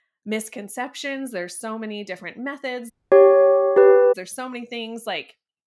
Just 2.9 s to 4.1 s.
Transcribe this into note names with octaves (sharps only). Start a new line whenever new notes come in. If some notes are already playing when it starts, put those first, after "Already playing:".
G4 C#5
G4 B4